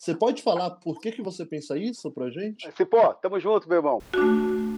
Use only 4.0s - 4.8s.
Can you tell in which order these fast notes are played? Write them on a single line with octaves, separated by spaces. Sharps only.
F#4 D4 A3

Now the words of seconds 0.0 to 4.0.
Você pode falar falar por que, que você pensa isso pra gente? Cipó, tamo junto, meu irmão.